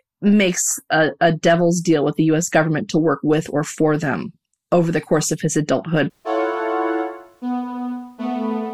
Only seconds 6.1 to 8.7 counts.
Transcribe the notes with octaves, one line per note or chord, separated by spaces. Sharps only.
E4 F4 A4 C#5 F#5
B3
A3 B3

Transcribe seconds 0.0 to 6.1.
makes a, a devil's deal with the U.S. government to work with or for them over the course of his adulthood.